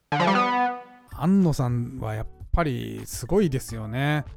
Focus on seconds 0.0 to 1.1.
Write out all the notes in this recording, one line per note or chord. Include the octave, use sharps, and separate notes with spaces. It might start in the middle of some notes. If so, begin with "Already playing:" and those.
D3
F3
G3
B3